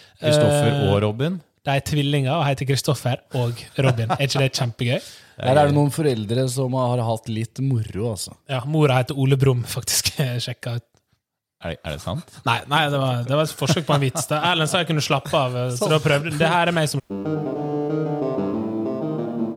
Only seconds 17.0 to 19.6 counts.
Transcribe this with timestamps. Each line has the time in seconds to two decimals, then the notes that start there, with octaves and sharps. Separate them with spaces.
17.10 G2
17.25 D#3
17.36 D3
17.45 C3
17.55 D3
17.89 D#3
18.05 D3
18.21 C3
18.37 G2
18.53 A2
18.85 C3
19.01 D#3
19.17 A#2
19.28 A#2
19.38 A2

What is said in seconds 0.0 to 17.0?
Kristoffer Eh, og Robin? De er tvillinger og heter Kristoffer og Robin. Er ikke det kjempegøy? Der er det noen foreldre som har hatt litt moro, altså. Ja, Mora heter Ole Brumm, faktisk. Sjekka ut. Er det, er det sant? Nei, nei det, var, det var et forsøk på en vits. Da. Erlend sa jeg kunne slappe av, eh, så da prøvde Det her er meg som